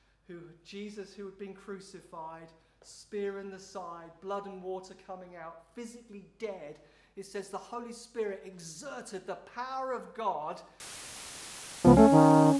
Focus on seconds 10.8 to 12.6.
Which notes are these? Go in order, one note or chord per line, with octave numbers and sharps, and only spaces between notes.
C#2 F3 B3
A3 C#4
D#3